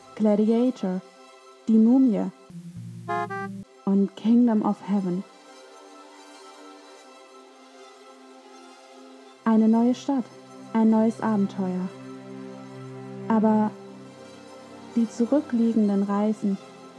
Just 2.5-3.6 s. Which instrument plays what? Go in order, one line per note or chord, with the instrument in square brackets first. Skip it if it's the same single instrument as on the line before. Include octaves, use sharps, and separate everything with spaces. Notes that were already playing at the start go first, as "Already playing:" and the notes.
Already playing: [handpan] E3 F3
A#2
[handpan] G3 [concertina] F4 G#4
[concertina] G4
[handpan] G3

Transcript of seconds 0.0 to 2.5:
Gladiator, Die Mumie